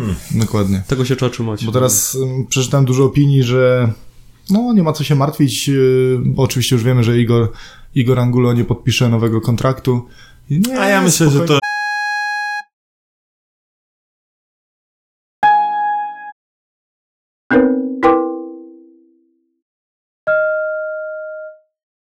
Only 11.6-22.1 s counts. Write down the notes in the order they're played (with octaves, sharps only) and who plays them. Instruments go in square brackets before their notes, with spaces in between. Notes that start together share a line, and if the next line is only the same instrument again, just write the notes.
[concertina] G#5
[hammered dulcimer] G#5
[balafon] B3 C4 D#4 A#4 B4 C#5
E4 A#4 B4 G5 C6 D6
[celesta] D#5 F6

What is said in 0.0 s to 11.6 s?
Dokładnie. tego się trzeba trzymać. Bo teraz przeczytałem dużo opinii, że no nie ma co się martwić, yy, bo oczywiście już wiemy, że Igor, Igor Angulo nie podpisze nowego kontraktu, Nie, A ja myślę, że spokojnie.